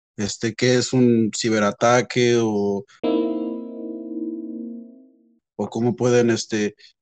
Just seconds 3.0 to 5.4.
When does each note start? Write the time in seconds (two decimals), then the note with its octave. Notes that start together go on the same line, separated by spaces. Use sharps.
3.03 A#3 C4 D#4 E4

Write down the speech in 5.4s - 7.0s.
o cómo pueden este,